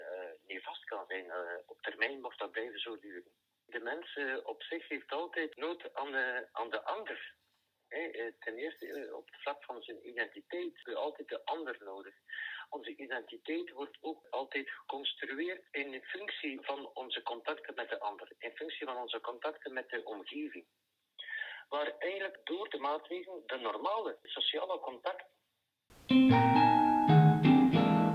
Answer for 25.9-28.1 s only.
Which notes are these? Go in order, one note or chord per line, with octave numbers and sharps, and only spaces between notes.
C4
A#2 A#4 G5 A#5
B3 D#4 G#5 A5
D2 D#3 G#4 F#5
F#3 A#3 C4 D4 G4 G#4
E3 G#3 A#3 D4 A4